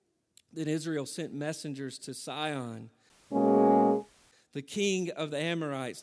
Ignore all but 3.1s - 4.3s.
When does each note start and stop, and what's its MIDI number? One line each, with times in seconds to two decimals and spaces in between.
3.32 3.95 47
3.32 3.95 56
3.32 3.95 58
3.32 3.95 61
3.32 3.95 68